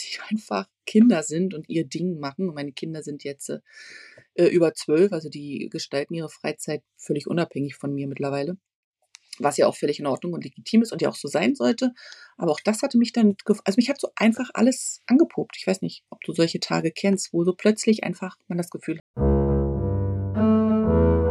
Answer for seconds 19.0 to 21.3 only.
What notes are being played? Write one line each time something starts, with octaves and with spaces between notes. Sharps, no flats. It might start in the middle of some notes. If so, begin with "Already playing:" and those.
C#2
G2
A3
E2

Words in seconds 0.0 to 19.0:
sie einfach Kinder sind und ihr Ding machen. Und meine Kinder sind jetzt äh, über zwölf, also die gestalten ihre Freizeit völlig unabhängig von mir mittlerweile was ja auch völlig in Ordnung und legitim ist und ja auch so sein sollte. Aber auch das hatte mich dann, also mich hat so einfach alles angeprobt. Ich weiß nicht, ob du solche Tage kennst, wo so plötzlich einfach man das Gefühl